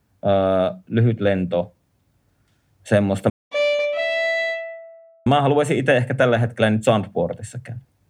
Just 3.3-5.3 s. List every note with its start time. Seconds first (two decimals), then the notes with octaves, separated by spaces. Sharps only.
3.53 D5
3.94 E5